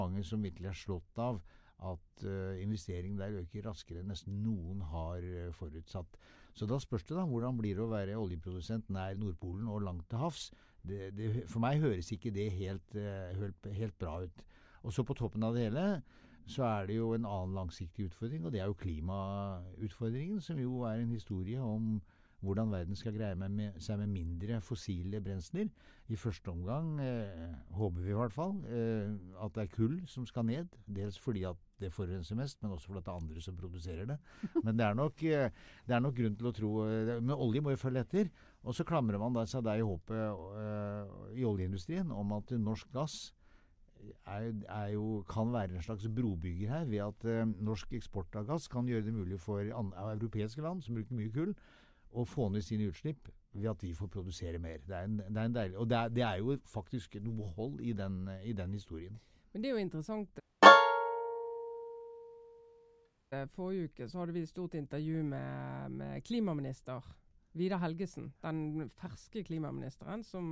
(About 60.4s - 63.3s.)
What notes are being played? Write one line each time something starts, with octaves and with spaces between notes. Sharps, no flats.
A4 A#4 C5 C#5 F5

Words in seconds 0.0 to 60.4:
mange som virkelig er slått av at uh, investeringen der øker raskere enn nesten noen har forutsatt. Så da spørs det da hvordan blir det å være oljeprodusent nær Nordpolen og langt til havs. Det, det, for meg høres ikke det helt, helt, helt, bra ut. Og så på toppen av det hele så er det jo en annen langsiktig utfordring, og det er jo klimautfordringen, som jo er en historie om hvordan verden skal greie med, seg med mindre fossile brensler. I første omgang eh, håper vi i hvert fall eh, at det er kull som skal ned. Dels fordi at det forurenser mest, men også fordi det er andre som produserer det. Men det er nok, eh, det er nok grunn til å tro eh, Men olje må jo følge etter. Og så klamrer man seg der i håpet eh, i oljeindustrien om at norsk gass er, er jo, kan være en slags brobygger her, ved at norsk eksport av gass kan gjøre det mulig for an, europeiske land som bruker mye kull, å få ned sine utslipp ved at vi får produsere mer. Det er en, det er en deilig, og det er, det er, jo faktisk noe hold i den, i den, historien. Men det er jo interessant.